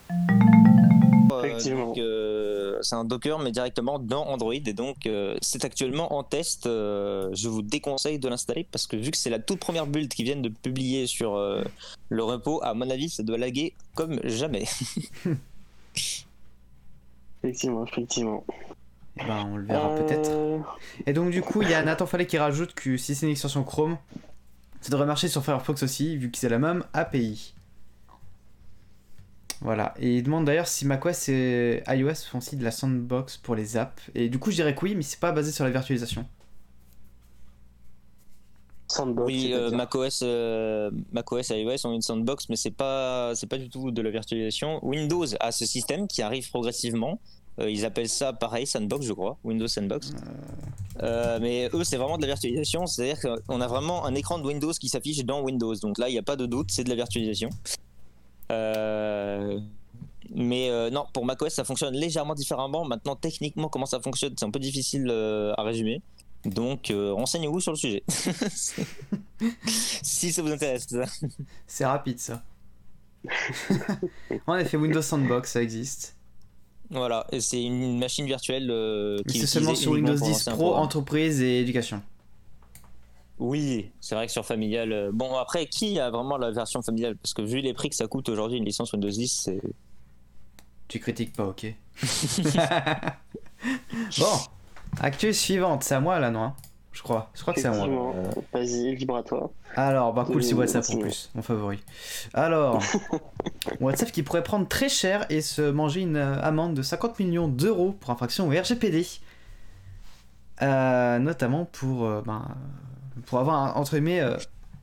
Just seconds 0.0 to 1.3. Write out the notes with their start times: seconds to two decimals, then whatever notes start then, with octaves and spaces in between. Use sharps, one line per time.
0.10 F3
0.29 A#2 G3
0.41 A3
0.47 F3
0.53 A3
0.65 C3 G3
0.78 F3
0.84 D#3
0.91 A3
1.02 C3 G3
1.13 A3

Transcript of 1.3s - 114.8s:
Euh, euh, c'est un Docker, mais directement dans Android. Et donc, euh, c'est actuellement en test. je vous déconseille de l'installer parce que vu que c'est la toute première build qu'ils viennent de publier sur le repo, à mon avis, ça doit laguer comme jamais. effectivement, effectivement. Eh ben, on le verra peut-être. Et donc, du coup, il y a Nathan Fallet qui rajoute que si c'est une extension Chrome, ça devrait marcher sur Firefox aussi, vu que c'est la même API. Voilà, et il demande d'ailleurs si macOS et iOS font aussi de la sandbox pour les apps. Et du coup, je dirais que oui, mais c'est pas basé sur la virtualisation. Sandbox, oui, euh, macOS, euh, macOS et iOS ont une sandbox, mais c'est pas, c'est pas du tout de la virtualisation. Windows a ce système qui arrive progressivement. Euh, ils appellent ça pareil, sandbox, je crois, Windows Sandbox. mais eux, c'est vraiment de la virtualisation, c'est-à-dire qu'on a vraiment un écran de Windows qui s'affiche dans Windows. Donc là, il n'y a pas de doute, c'est de la virtualisation. Euh, mais euh, non, pour macOS, ça fonctionne légèrement différemment. Maintenant, techniquement, comment ça fonctionne, c'est un peu difficile euh, à résumer. Donc, renseignez-vous sur le sujet. si ça vous intéresse. C'est rapide, ça. en effet, Windows Sandbox, ça existe. Voilà, et c'est une machine virtuelle qui C'est seulement sur Windows 10 Pro, entreprise et éducation. Oui, c'est vrai que sur familial. Euh, bon, après, qui a vraiment la version familiale Parce que vu les prix que ça coûte aujourd'hui, une licence Windows 10, c'est. Tu critiques pas, ok. bon, actu suivante, c'est à moi là, non Je crois. Je crois que c'est à moi. Vas-y, libre à toi. Alors, bah cool, c'est WhatsApp en plus, mon favori. Alors, WhatsApp qui pourrait prendre très cher et se manger une amende de 50 millions d'euros pour infraction au RGPD. notamment pour, ben, pour avoir, entre guillemets,